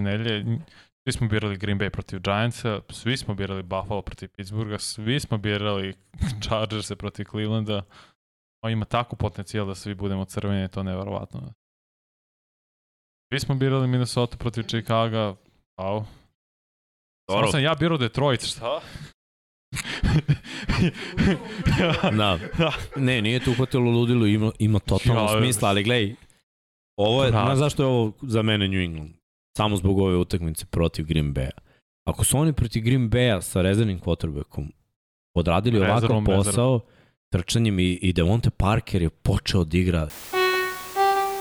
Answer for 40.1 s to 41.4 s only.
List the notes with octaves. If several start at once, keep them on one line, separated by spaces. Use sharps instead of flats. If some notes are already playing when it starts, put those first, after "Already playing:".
F#4
G4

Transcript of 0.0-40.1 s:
nedelje. Svi smo birali Green Bay protiv Giantsa, svi smo birali Buffalo protiv Pittsburgha, svi smo birali Chargerse protiv Clevelanda. On ima tako potencijal da svi budemo crveni, to je neverovatno. Svi smo birali Minnesota protiv Chicago, wow. Samo Dobro. sam ja birao Detroit, šta? Da. Ne, nije tu uhvatilo ludilo, ima, ima totalno Ja, smisla, ali gledaj, ovo je, znaš zašto je ovo za mene New England? Samo zbog ove utakmice protiv Green Bay-a. Ako su oni protiv Green Bay-a sa rezervnim quarterbackom odradili ovakav Rezervom, posao, trčanjem i, i Devonte Parker je počeo da igra